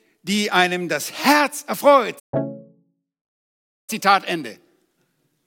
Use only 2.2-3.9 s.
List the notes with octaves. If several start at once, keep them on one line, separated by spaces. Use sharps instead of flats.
C#3 E3 F3 A3 C#4